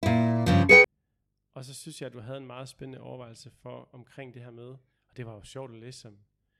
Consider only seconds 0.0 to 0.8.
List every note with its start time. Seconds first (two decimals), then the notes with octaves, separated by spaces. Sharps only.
0.03 A#2 E4
0.46 G2 C#3 F3
0.69 G#4 B4 G5 C#7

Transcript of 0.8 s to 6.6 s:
og så synes jeg, at du havde en meget spændende overvejelse for omkring det her med, og det var jo sjovt at læse som,